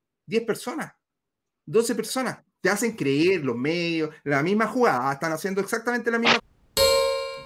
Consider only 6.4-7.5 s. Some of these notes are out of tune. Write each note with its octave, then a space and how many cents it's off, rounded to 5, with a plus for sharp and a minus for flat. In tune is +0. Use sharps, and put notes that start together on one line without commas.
A#4 +0 C#5 -40 C6 +15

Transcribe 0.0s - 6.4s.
10 personas, 12 personas, te hacen creer los medios, la misma jugada, están haciendo exactamente la misma